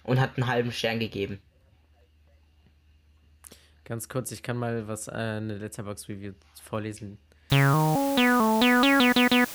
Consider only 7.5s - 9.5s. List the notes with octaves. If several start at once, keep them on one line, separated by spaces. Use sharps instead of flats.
C#3
D#3
C#4
B3
A3
B3
C#4
B3
B3
B3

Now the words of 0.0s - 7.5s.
Und hat einen halben Stern gegeben. Ganz kurz, ich kann mal was äh, eine Letterbox Review vorlesen.